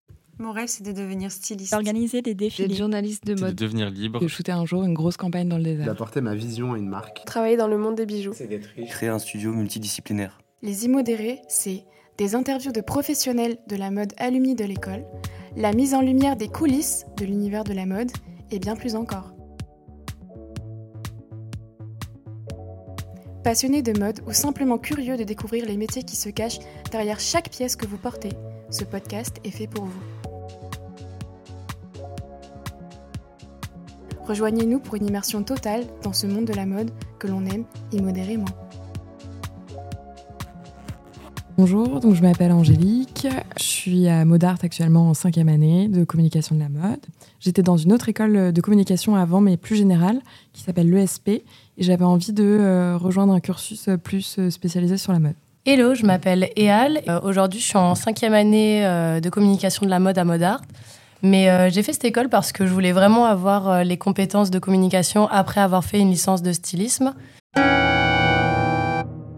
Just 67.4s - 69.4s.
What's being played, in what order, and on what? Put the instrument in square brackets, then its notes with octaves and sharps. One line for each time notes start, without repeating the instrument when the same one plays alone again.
[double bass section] E2 A#2 D#3 [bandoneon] E3 G5 [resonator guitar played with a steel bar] C#4 [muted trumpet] F#5